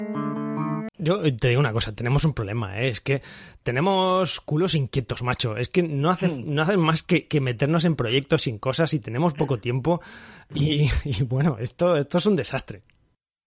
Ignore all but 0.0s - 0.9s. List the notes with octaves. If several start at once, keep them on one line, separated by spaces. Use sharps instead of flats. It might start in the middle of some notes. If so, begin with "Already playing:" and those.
Already playing: G#3 A3
D3
D3
D#3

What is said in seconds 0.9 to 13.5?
Yo te digo una cosa, tenemos un problema, ¿eh? es que tenemos culos inquietos, macho, es que no hacen, no hacen más que, que meternos en proyectos sin cosas y tenemos poco tiempo y, y bueno, esto, esto es un desastre.